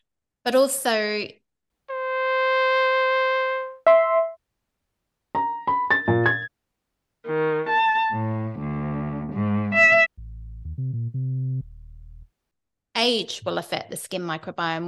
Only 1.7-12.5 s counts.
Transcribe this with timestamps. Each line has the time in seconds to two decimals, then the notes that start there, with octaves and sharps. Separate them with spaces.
1.90 C5
3.87 E5 C6
5.35 A#5
5.67 B5
5.91 A6
6.07 A#2
6.26 G#6
7.26 D#3
7.68 A5
8.11 A2
8.58 D2
9.32 G#2
9.74 E5
10.17 A1
10.65 D#2
10.78 C3
10.93 A#2
11.14 C3
11.61 D#1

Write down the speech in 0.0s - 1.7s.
But also,